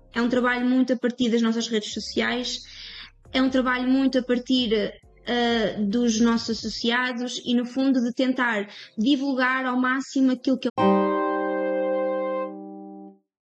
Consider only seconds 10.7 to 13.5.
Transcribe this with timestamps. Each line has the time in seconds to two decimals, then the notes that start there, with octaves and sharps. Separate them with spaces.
10.78 G3 D#4 C5 G5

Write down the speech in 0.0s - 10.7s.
É um trabalho muito a partir das nossas redes sociais, é um trabalho muito a partir uh, dos nossos associados e, no fundo, de tentar divulgar ao máximo aquilo que é